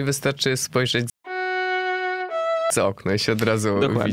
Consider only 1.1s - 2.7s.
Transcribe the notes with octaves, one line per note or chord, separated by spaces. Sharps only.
F#4
E5